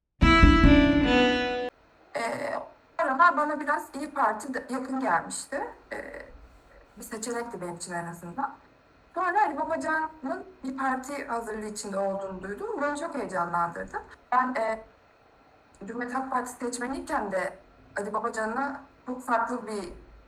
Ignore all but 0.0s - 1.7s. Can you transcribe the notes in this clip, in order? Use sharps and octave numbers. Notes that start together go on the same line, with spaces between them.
B3 E4
D4
C#4 D4
B3